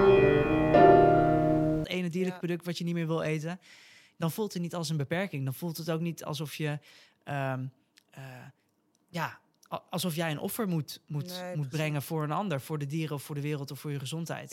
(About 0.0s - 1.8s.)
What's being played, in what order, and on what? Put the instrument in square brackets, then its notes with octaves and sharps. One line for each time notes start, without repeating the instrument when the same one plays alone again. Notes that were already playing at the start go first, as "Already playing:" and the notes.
Already playing: [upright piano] C2 B2 G3
[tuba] D3
D#3
[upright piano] B2 G3 D4 F4